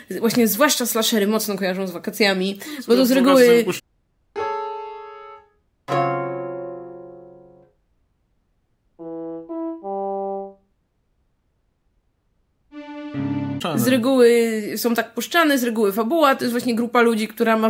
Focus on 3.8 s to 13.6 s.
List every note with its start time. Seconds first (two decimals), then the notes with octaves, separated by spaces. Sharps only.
4.36 G#4 A4 C#5
5.88 C#3 F#3 C4 F4 C#5
8.99 E3
9.49 E4
9.84 G3
12.70 D4
13.14 G#2 C#3